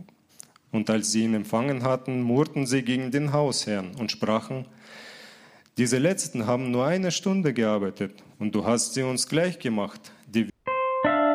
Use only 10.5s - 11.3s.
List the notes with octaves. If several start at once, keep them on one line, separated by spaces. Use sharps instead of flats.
C5
D4 E5 F5